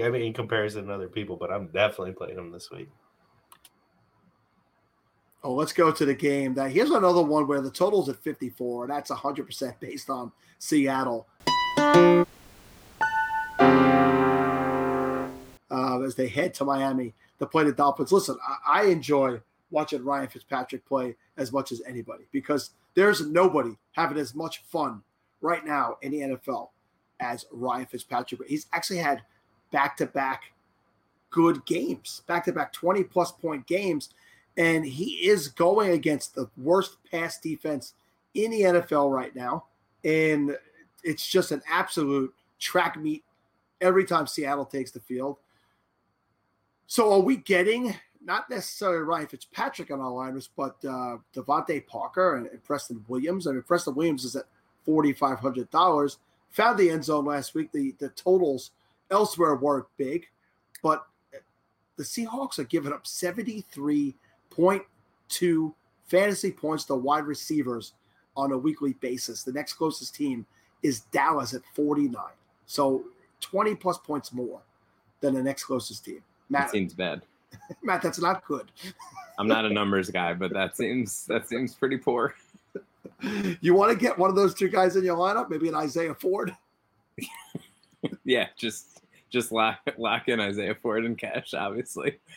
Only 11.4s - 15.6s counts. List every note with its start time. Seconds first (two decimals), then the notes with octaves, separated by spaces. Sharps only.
11.47 B5
11.77 D4
11.94 F3
13.01 A5 F#6
13.59 F2 C#3 C4 G4 F5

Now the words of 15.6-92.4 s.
uh, as they head to Miami to play the Dolphins. Listen, I, I enjoy watching Ryan Fitzpatrick play as much as anybody because there's nobody having as much fun right now in the NFL as Ryan Fitzpatrick. But he's actually had back to back good games, back to back 20 plus point games. And he is going against the worst pass defense in the NFL right now. And it's just an absolute track meet every time Seattle takes the field. So are we getting not necessarily Ryan Fitzpatrick on our liners, but uh, DeVante Parker and, and Preston Williams? I mean, Preston Williams is at forty five hundred dollars. Found the end zone last week. The the totals elsewhere weren't big, but the Seahawks are giving up seventy three point two fantasy points to wide receivers on a weekly basis. The next closest team is Dallas at forty nine. So 20 plus points more than the next closest team. Matt that seems bad. Matt, that's not good. I'm not a numbers guy, but that seems that seems pretty poor. You want to get one of those two guys in your lineup? Maybe an Isaiah Ford. yeah, just just lock lock in Isaiah Ford and cash, obviously.